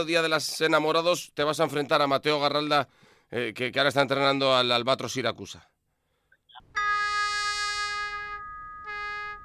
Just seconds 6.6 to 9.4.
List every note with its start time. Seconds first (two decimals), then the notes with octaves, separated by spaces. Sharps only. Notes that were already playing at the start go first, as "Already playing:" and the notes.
6.76 G#4 D#6 G#6 B6
8.87 G#4